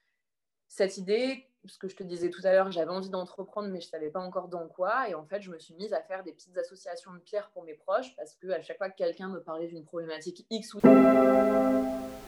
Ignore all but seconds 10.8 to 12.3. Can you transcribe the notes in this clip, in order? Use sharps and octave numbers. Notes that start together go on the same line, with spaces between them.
G#3 C4 G4 E5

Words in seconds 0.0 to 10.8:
cette idée ce que je te disais tout à l'heure, j'avais envie d'entreprendre, mais je ne savais pas encore dans quoi. Et en fait, je me suis mise à faire des petites associations de pierres pour mes proches parce que à chaque fois que quelqu'un me parlait d'une problématique X ou